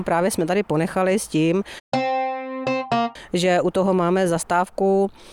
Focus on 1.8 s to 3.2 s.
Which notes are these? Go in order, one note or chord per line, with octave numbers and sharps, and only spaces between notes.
C4
C4
A#3